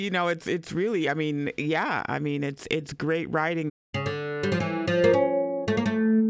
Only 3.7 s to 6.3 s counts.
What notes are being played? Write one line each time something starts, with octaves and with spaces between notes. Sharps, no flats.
C#3
D3
G3
F3
E3
F3
A#3
C#4
A3
A#3
A3